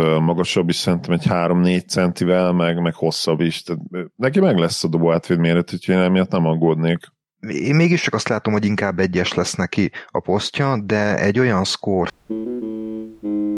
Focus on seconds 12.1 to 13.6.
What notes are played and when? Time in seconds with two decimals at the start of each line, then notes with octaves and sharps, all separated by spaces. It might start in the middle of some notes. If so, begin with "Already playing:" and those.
12.30 A2
12.45 B2
12.61 A2
13.23 G#2